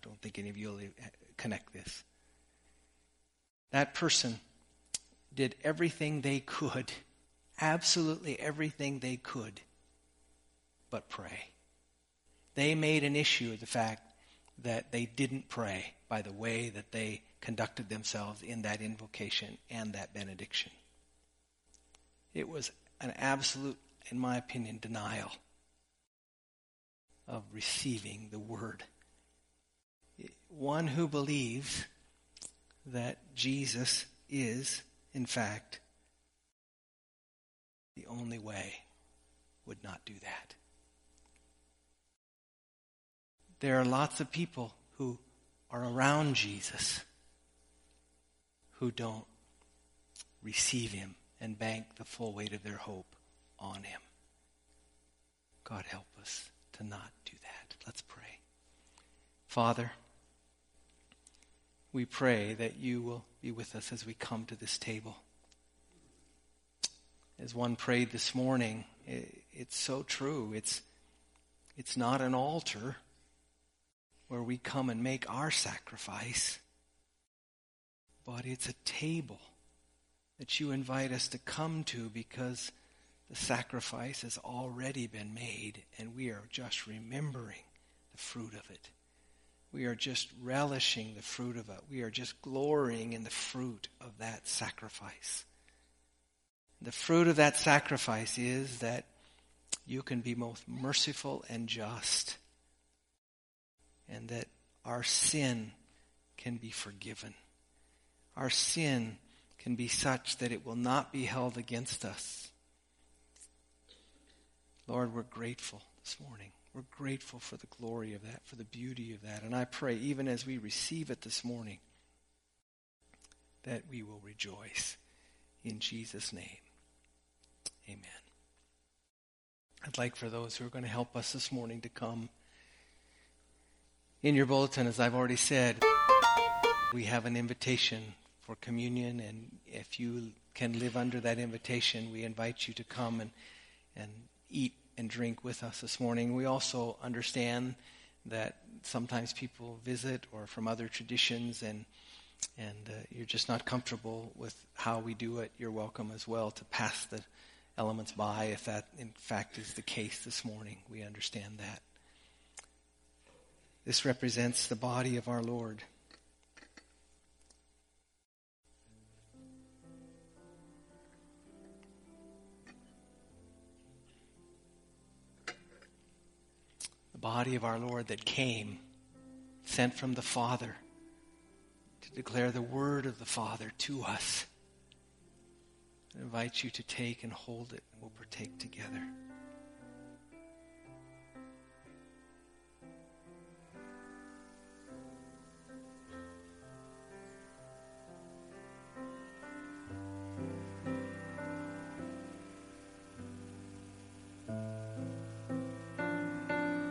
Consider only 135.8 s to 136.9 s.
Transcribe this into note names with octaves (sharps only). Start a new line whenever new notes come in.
A4 D5
C5
F5 A#5
A#4
A#4 D5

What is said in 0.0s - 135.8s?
don't think any of you will connect this that person did everything they could, absolutely everything they could, but pray. They made an issue of the fact that they didn't pray by the way that they conducted themselves in that invocation and that benediction. It was an absolute, in my opinion, denial of receiving the word. One who believes that Jesus is, in fact, the only way would not do that. There are lots of people who are around Jesus who don't receive him and bank the full weight of their hope on him. God help us to not do that. Let's pray. Father, we pray that you will be with us as we come to this table. As one prayed this morning, it's so true. It's, it's not an altar where we come and make our sacrifice, but it's a table that you invite us to come to because the sacrifice has already been made and we are just remembering the fruit of it. We are just relishing the fruit of it. We are just glorying in the fruit of that sacrifice. The fruit of that sacrifice is that you can be both merciful and just, and that our sin can be forgiven. Our sin can be such that it will not be held against us. Lord, we're grateful this morning. We're grateful for the glory of that, for the beauty of that. And I pray, even as we receive it this morning, that we will rejoice. In Jesus' name, amen. I'd like for those who are going to help us this morning to come. In your bulletin, as I've already said,